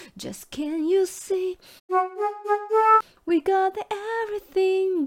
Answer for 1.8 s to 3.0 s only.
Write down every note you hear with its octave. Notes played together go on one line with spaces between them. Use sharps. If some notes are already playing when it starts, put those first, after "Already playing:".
F#4
G#4
G#4
A4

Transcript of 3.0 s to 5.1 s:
We got everything.